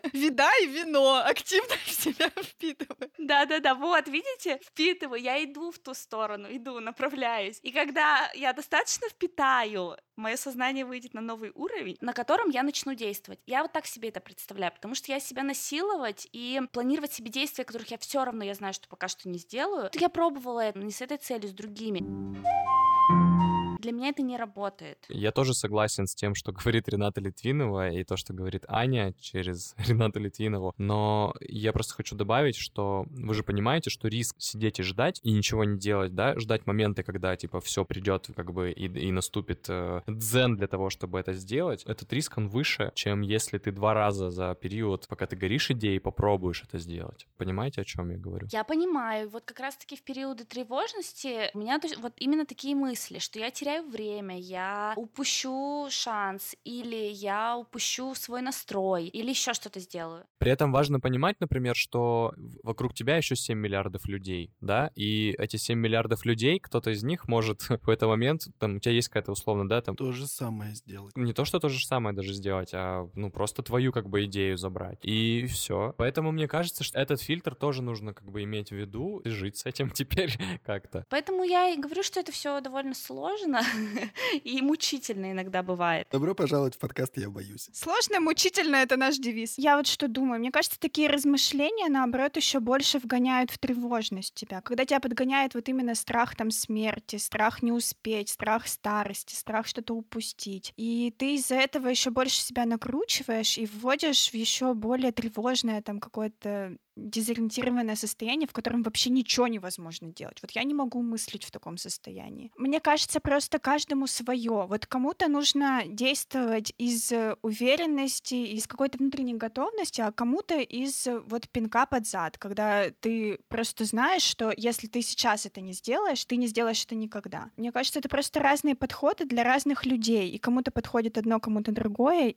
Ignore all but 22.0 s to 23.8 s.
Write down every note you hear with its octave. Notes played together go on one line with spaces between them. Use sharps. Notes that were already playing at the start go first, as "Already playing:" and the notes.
Already playing: G2 G3
F5
G5
C6
F2 F3
A#5